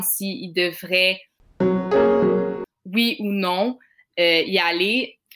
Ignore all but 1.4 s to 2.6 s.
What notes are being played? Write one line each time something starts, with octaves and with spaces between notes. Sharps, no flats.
F#3
A#3 C#4 G#4
F#3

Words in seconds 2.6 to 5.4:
oui ou non, y aller